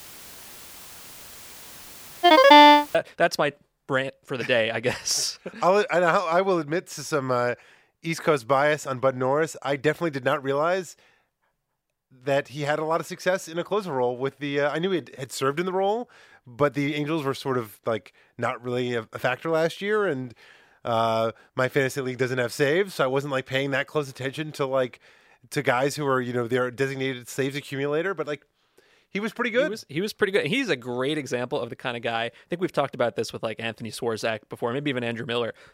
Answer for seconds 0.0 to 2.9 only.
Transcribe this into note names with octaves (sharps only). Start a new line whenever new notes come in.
F4
D#4
C5
C#5
D4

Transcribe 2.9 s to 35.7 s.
That that's my rant for the day, I guess. I'll, I will admit to some uh, East Coast bias on Bud Norris. I definitely did not realize that he had a lot of success in a closer role with the. Uh, I knew he had, had served in the role, but the Angels were sort of like not really a, a factor last year, and uh, my fantasy league doesn't have saves, so I wasn't like paying that close attention to like to guys who are you know they're designated saves accumulator, but like he was pretty good. He was he was pretty good. He's a great example of the kind of guy. I think we've talked about this with like Anthony Swarzak before, maybe even Andrew Miller.